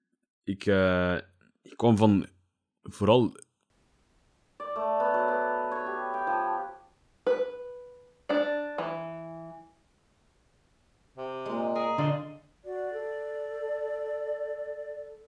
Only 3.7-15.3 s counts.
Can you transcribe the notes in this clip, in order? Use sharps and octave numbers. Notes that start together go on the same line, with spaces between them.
D5
A3
B3
F#3
B3
C#5
G4
G5
F3
B4
D4 D5
E3
C3
A#2 G#3
G#4 A#4
D3 F4 D5 D#5
F#4 D5
A4